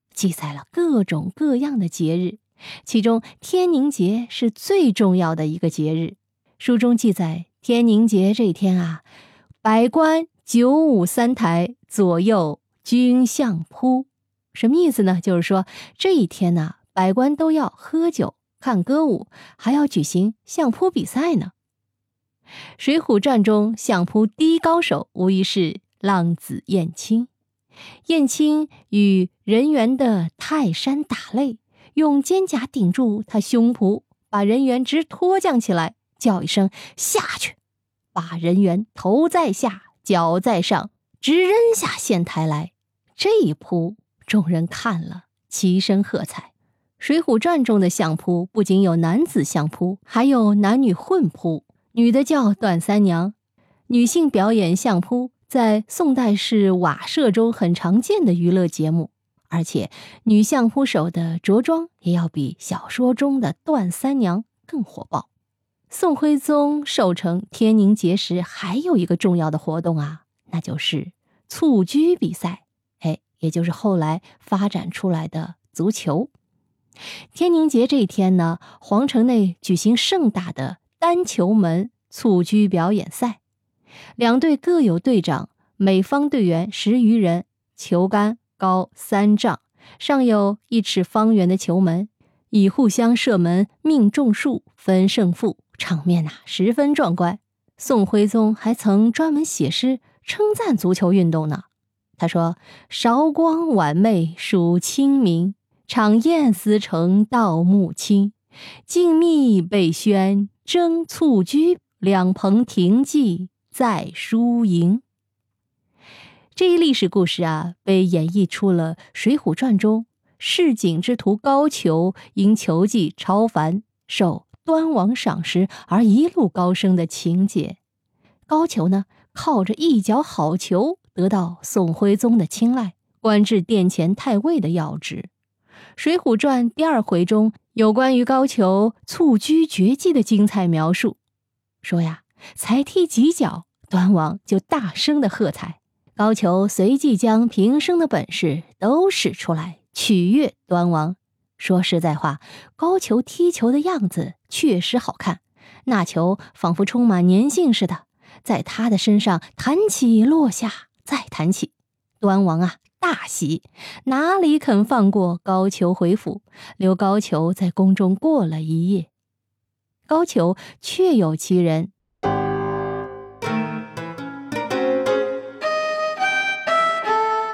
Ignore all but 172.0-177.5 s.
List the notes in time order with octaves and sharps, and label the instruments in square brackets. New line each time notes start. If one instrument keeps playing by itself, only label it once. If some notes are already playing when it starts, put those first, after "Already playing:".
[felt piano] G#1 G4 F#5
[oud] D#3 A3 A#4
E3
C#4
D4 A#4
C4 C#4 F#4
C#4 G#4 C5
[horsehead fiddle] D#5
G5
E5
A4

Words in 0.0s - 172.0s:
记载了各种各样的节日，其中天宁节是最重要的一个节日。书中记载，天宁节这一天啊，百官九五三台，左右均相扑。什么意思呢？就是说这一天呢，百官都要喝酒、看歌舞，还要举行相扑比赛呢。《水浒传》中相扑第一高手无疑是浪子燕青。燕青与人猿的泰山打擂，用肩甲顶住他胸脯，把人猿直拖降起来，叫一声“下去”，把人猿头在下，脚在上，直扔下线台来。这一扑，众人看了齐声喝彩。《水浒传》中的相扑不仅有男子相扑，还有男女混扑，女的叫段三娘，女性表演相扑。在宋代是瓦舍中很常见的娱乐节目，而且女相扑手的着装也要比小说中的段三娘更火爆。宋徽宗寿成天宁节时，还有一个重要的活动啊，那就是蹴鞠比赛，哎，也就是后来发展出来的足球。天宁节这一天呢，皇城内举行盛大的单球门蹴鞠表演赛。两队各有队长，每方队员十余人，球杆高三丈，上有一尺方圆的球门，以互相射门命中数分胜负，场面呐十分壮观。宋徽宗还曾专门写诗称赞足球运动呢。他说：“韶光晚媚属清明，场宴思成道暮清。静谧被轩争蹴鞠，两棚庭记。”在输赢这一历史故事啊，被演绎出了《水浒传》中市井之徒高俅因球技超凡，受端王赏识而一路高升的情节。高俅呢，靠着一脚好球得到宋徽宗的青睐，官至殿前太尉的要职。《水浒传》第二回中有关于高俅蹴鞠绝技的精彩描述，说呀，才踢几脚。端王就大声的喝彩，高俅随即将平生的本事都使出来取悦端王。说实在话，高俅踢球的样子确实好看，那球仿佛充满粘性似的，在他的身上弹起落下再弹起。端王啊，大喜，哪里肯放过高俅回府，留高俅在宫中过了一夜。高俅确有其人。